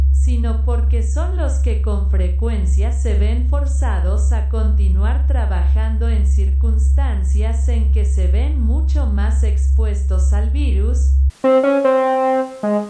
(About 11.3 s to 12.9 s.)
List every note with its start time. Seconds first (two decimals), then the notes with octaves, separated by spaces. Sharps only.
11.44 C4
11.63 C#4
11.84 C4
12.63 G#3